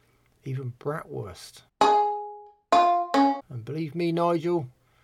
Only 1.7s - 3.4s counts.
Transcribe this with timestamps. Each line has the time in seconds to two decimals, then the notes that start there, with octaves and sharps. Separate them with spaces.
1.81 G#4
2.72 F4
3.14 C#4